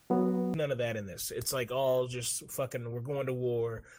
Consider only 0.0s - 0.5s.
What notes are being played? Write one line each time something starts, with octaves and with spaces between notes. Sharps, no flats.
F#3 B3 F#4